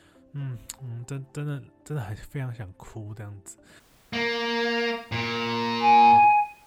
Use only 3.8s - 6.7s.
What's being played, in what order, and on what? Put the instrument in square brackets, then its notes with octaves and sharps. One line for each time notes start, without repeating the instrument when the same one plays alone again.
[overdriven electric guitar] A#3
A#2
[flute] G#5